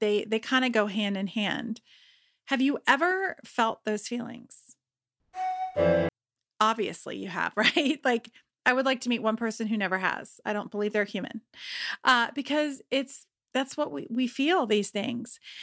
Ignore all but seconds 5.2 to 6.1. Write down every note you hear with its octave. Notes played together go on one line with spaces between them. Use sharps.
F#5
F2 E3 C5 D5